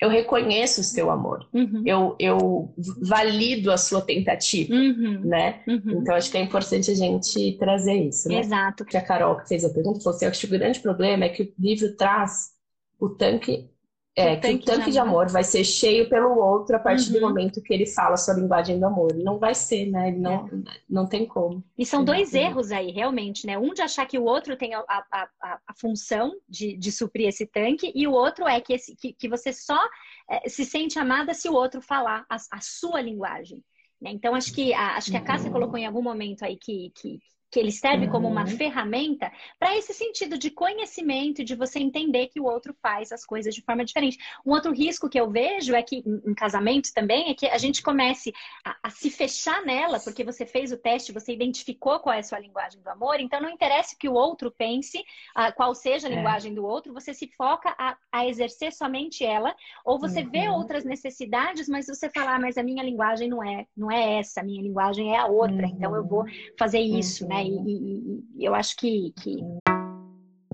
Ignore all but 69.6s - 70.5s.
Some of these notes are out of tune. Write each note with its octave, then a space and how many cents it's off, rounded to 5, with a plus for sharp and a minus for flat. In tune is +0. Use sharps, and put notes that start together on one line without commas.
F#3 +0 E4 +0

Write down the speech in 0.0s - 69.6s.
Eu reconheço o seu amor. Uhum. Eu, eu valido a sua tentativa, uhum. né? Uhum. Então, acho que é importante a gente trazer isso, né? Exato. Que a Carol que fez a pergunta falou assim, acho que o grande problema é que o livro traz o tanque é, o que o tanque de amor. vai ser cheio pelo outro a partir uhum. do momento que ele fala a sua linguagem do amor. Não vai ser, né? Não, é. não tem como. E são dois erros aí, realmente, né? Um de achar que o outro tem a, a, a, a função de, de suprir esse tanque, e o outro é que, esse, que, que você só é, se sente amada se o outro falar a, a sua linguagem. Né? Então, acho que a, acho que a Cássia colocou em algum momento aí que, que, que ele serve uhum. como uma uhum. ferramenta para esse sentido de conhecimento, de você entender que o outro faz as coisas de forma diferente. Um outro risco que eu vejo é que, em casamento também, é que a gente comece a, a se fechar nela, porque você fez o teste, você identificou qual é a sua linguagem do amor, então não interessa que o outro pense, uh, qual seja a é. linguagem do outro, você se foca a, a exercer somente ela, ou você uhum. vê outras necessidades, mas você fala, ah, mas a minha linguagem não é, não é essa, a minha linguagem é a outra, uhum. então eu vou fazer isso, né? E, e, e, eu acho que, que